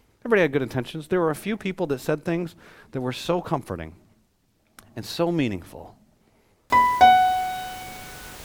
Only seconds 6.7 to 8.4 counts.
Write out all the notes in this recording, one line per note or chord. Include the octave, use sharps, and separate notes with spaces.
B5
F#5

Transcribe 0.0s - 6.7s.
Everybody had good intentions. There were a few people that said things that were so comforting and so meaningful.